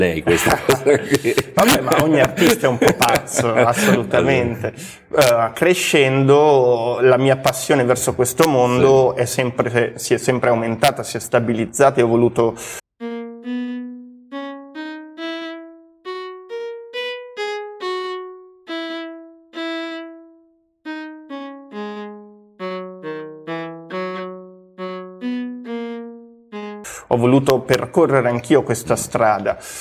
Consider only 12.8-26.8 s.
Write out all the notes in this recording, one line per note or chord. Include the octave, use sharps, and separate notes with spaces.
A#3
B3
C#4
D#4
E4
F#4
A#4
B4
G#4
F#4
E4
E4
D#4
C#4
G#3
F#3
D#3
E3
F#3
F#3
B3
A#3
G#3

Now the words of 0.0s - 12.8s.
lei questa cosa. Vabbè, ma ogni artista è un po' pazzo, assolutamente. Uh, crescendo la mia passione verso questo mondo sì. è sempre, si è sempre aumentata, si è stabilizzata e ho voluto,